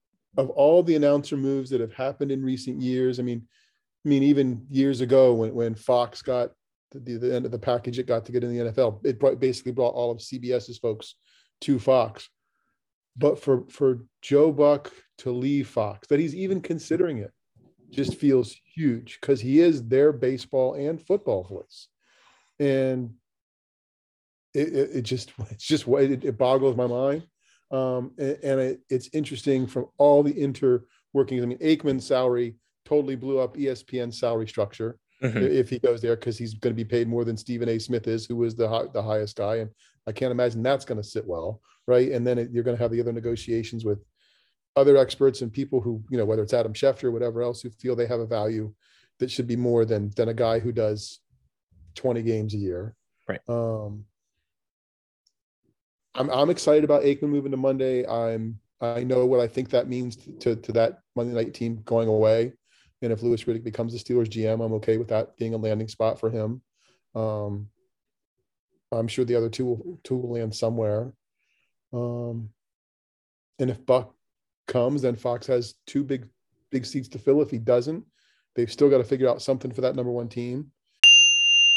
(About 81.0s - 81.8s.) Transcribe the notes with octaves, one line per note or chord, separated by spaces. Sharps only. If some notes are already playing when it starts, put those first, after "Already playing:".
F7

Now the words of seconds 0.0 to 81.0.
of all the announcer moves that have happened in recent years, I mean, I mean, even years ago when when Fox got the, the end of the package it got to get in the NFL, it brought, basically brought all of CBS's folks to Fox. But for for Joe Buck to leave Fox, that he's even considering it, just feels huge because he is their baseball and football voice, and it, it, it just it's just it, it boggles my mind um, and, and it, it's interesting from all the interworkings. I mean, Aikman's salary totally blew up ESPN's salary structure mm-hmm. if he goes there because he's going to be paid more than Stephen A. Smith is, who was the high, the highest guy, and I can't imagine that's going to sit well, right? And then it, you're going to have the other negotiations with other experts and people who, you know, whether it's Adam Schefter or whatever else, who feel they have a value that should be more than than a guy who does 20 games a year. Right. Um, I'm I'm excited about Aikman moving to Monday. I'm I know what I think that means to to that Monday night team going away. And if Louis Riddick becomes the Steelers GM, I'm okay with that being a landing spot for him. Um, I'm sure the other two will, two will land somewhere. Um, and if Buck comes, then Fox has two big big seats to fill. If he doesn't, they've still got to figure out something for that number one team.